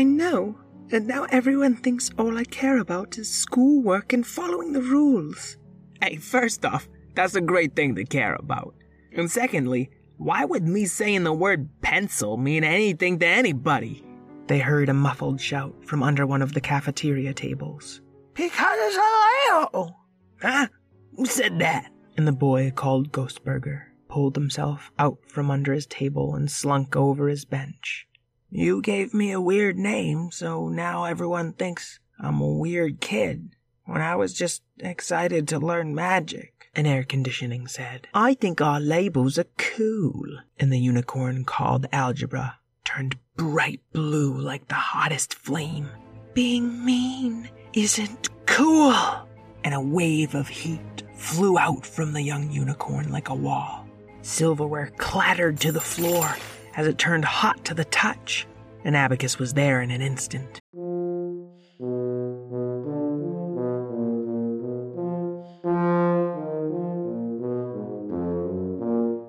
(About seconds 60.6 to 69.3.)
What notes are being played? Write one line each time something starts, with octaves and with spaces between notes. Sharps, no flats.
F3
B2
B2
D3
F3
B2
A#2
A#2
B2
F3
F3
D#3
F3
A#2
B2
G#2
F2
F#2
A#2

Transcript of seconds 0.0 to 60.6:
know, and now everyone thinks all I care about is schoolwork and following the rules. Hey, first off, that's a great thing to care about. And secondly, why would me saying the word pencil mean anything to anybody? They heard a muffled shout from under one of the cafeteria tables. Because it's a Leo. Huh? Who said that? And the boy called Ghostburger pulled himself out from under his table and slunk over his bench. You gave me a weird name, so now everyone thinks I'm a weird kid, when I was just excited to learn magic. An air conditioning said, I think our labels are cool. And the unicorn called algebra turned bright blue like the hottest flame. Being mean isn't cool. And a wave of heat flew out from the young unicorn like a wall. Silverware clattered to the floor as it turned hot to the touch. And Abacus was there in an instant.